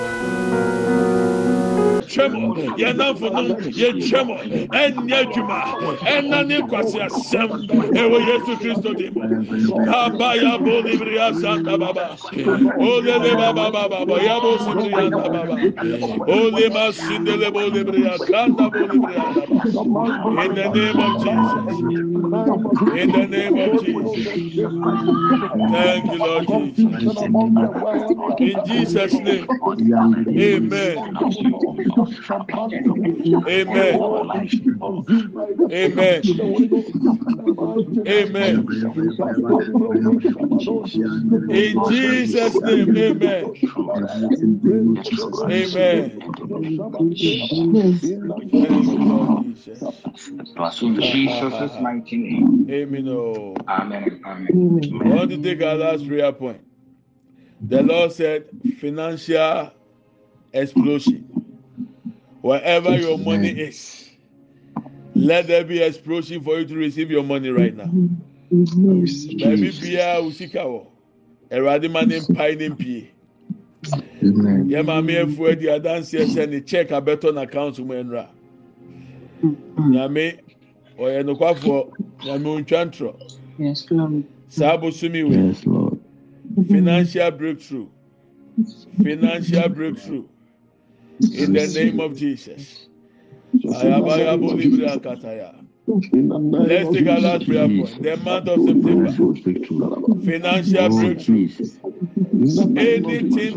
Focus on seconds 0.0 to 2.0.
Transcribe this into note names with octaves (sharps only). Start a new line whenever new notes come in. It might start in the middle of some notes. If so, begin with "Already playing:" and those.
Already playing: A#2 B4
F#3 B3
A#2 A#4
F#3 B3
A#2
F#3 B3
A#2 G#4